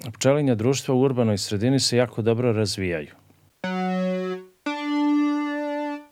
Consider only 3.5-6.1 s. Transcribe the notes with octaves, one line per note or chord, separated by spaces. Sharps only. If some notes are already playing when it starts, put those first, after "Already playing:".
F#3
D4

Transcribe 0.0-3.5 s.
pčelinja društva u urbanoj sredini se jako dobro razvijaju.